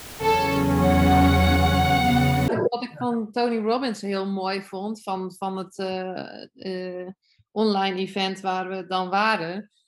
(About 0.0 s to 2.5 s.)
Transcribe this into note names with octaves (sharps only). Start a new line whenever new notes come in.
E2 C#3 F#3 C#4 A4
F#5
E2 C#3 F#3 B3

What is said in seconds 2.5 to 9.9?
wat ik van Tony Robbins heel mooi vond, van, van het uh, uh, online event waar we dan waren,